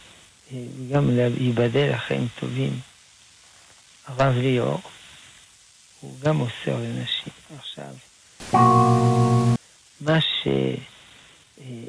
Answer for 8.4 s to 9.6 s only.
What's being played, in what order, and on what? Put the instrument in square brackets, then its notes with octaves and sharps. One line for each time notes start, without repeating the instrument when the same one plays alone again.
[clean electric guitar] B1 A#2 A#3 F#4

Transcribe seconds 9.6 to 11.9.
מה ש... אה,